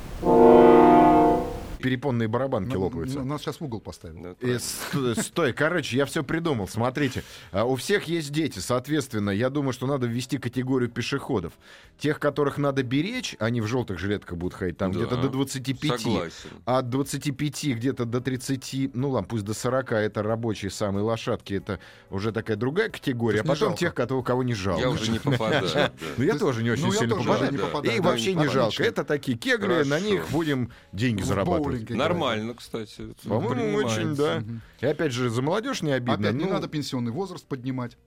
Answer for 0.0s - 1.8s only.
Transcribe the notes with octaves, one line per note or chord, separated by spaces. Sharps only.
B2 D#3 F3